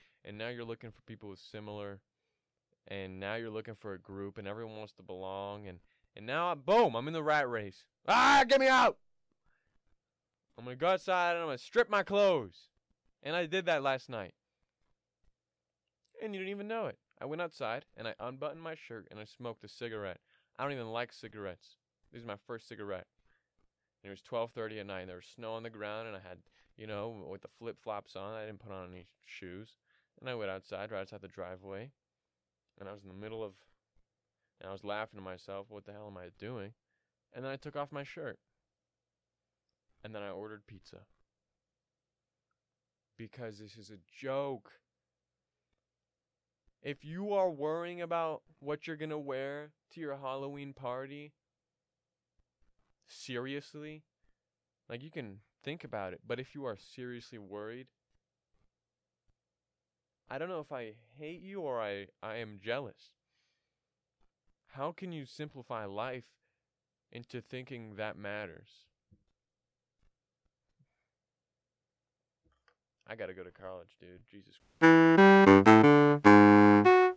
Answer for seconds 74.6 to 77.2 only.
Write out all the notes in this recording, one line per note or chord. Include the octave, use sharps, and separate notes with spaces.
E3
G3
G2
A2
D3
G#2
F#4